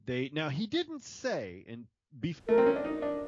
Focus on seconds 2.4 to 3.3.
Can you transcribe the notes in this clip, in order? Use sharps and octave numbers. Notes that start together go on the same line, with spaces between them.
A3 A#4
C4
C#4
D4
D#4
D4